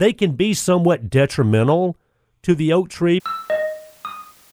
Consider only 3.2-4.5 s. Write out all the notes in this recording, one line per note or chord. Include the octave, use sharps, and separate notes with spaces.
E6
D#5
D#6